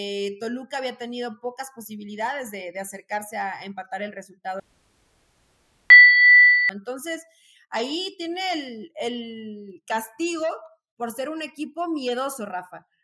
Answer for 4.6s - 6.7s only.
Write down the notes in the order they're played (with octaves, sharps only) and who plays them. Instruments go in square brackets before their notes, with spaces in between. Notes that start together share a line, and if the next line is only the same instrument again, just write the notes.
[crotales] B6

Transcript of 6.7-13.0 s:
Entonces, Ahí tiene el, castigo por ser un equipo miedoso, Rafa.